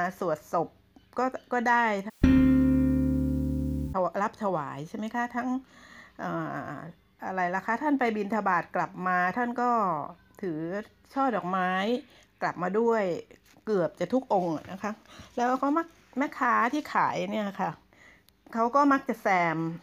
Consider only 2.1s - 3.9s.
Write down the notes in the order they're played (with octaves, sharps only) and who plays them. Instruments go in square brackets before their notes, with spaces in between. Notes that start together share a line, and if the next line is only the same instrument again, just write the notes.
[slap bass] D2 C4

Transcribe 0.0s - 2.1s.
สวดศพก็ก็ได้